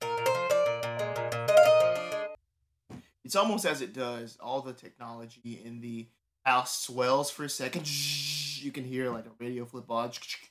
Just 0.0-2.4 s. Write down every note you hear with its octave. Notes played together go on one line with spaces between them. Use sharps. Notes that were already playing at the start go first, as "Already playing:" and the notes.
A#2 A#4
A#2
C5
F3
F3 D5
A#2
A#2
G#3
A#2
A#2
G#3 D#5
F5
A#2 D#5
F3
D4
G#3